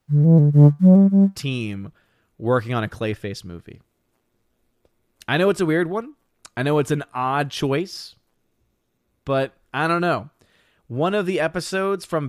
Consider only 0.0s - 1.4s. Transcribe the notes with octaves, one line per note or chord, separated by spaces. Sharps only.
D3
E3
D3
D3
F#3
G3
G3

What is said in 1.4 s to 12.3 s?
team working on a Clayface movie. I know it's a weird one. I know it's an odd choice, but I don't know. One of the episodes from